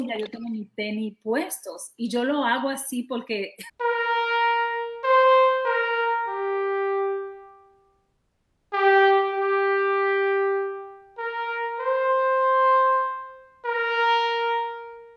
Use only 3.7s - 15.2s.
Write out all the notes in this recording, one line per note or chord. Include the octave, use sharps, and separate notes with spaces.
A#4
C5
A#4
G4
G4
G4
A#4
C5
A#4